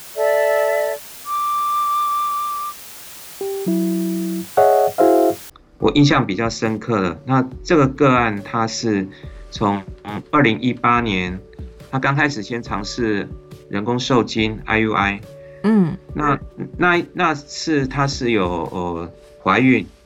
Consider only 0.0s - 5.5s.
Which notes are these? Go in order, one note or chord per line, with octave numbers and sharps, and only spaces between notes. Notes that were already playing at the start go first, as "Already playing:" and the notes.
A4 D5 E5
D6
G4
F#3 E4
G#4 C#5 D#5 E5 F#5
E4 F#4 G#4 C5 E5 F5